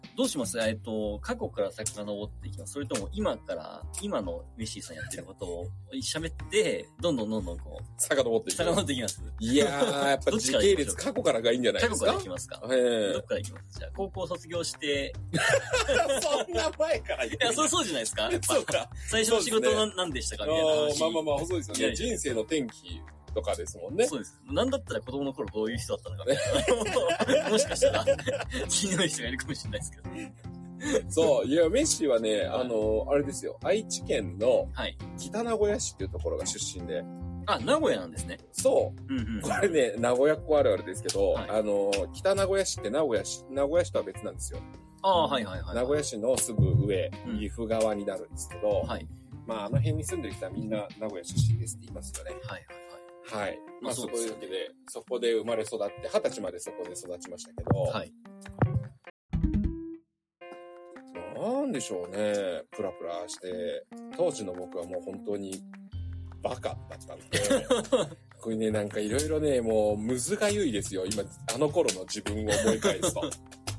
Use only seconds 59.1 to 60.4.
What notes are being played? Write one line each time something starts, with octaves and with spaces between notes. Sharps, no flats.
E3
D#4
G#3
E4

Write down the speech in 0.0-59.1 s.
どうします？えっと、過去から遡っていきます。それとも今から、今のメッシーさんやってることを喋って、どんどんどんどんこう、遡っていく。遡っていきます。いやー、やっぱ 時系列過去からがいいんじゃない過去からですかいきますか？えどっからいきます？じゃあ、高校卒業して、えそんな前から言いや、そうそうじゃないですか？そうか。最初の仕事な何でしたかあみたいなまあまあまあ、そうですよね。人生の転機とかですもんね。そうです。なんだったら子供の頃どういう人だったのかみたいな。もしかしたら、気になる人がいるかもしれないですけど。そう。いや、メッシはね、あの、あれですよ。愛知県のはい。北名古屋市っていうところが出身で。あ、名古屋なんですね。そう。うんうん。これね、名古屋っ子あるあるですけど、はいあの、北名古屋市って名古屋市、名古屋市とは別なんですよ。ああ、はいはいはい。名古屋市のすぐ上、うん岐阜側になるんですけど、はい。まあ、あの辺に住んでる人はみんな名古屋出身ですって言いますよね。はいはいはい。まあ、そうですよだけで、そこで生まれ育って、二十歳までそこで育ちましたけど、はい。はい。